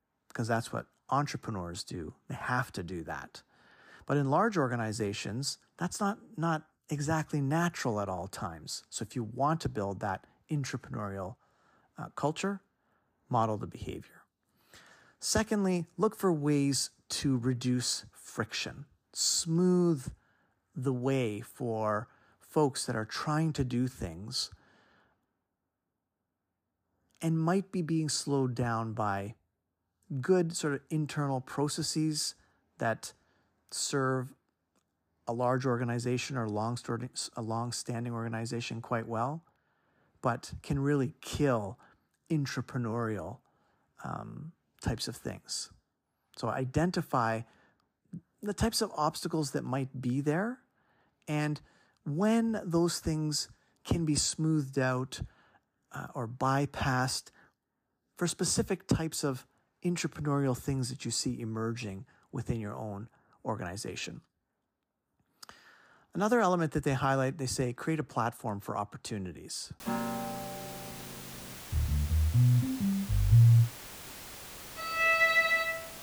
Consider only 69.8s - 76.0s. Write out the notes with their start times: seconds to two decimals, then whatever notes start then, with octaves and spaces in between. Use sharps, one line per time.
69.85 C3 F#3 A#3 D4
71.72 D1
71.88 D2
72.09 D#2
72.34 B2
72.62 C4
72.80 G3
73.08 G1
73.31 A#2
74.81 E5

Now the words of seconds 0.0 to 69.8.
because that's what entrepreneurs do. They have to do that. But in large organizations, that's not, not exactly natural at all times. So if you want to build that entrepreneurial uh, culture, model the behavior. Secondly, look for ways to reduce friction, smooth the way for folks that are trying to do things and might be being slowed down by good sort of internal processes that serve a large organization or a long-standing organization quite well, but can really kill entrepreneurial um, types of things. So identify the types of obstacles that might be there, and when those things can be smoothed out uh, or bypassed for specific types of entrepreneurial things that you see emerging within your own organization. Another element that they highlight, they say create a platform for opportunities.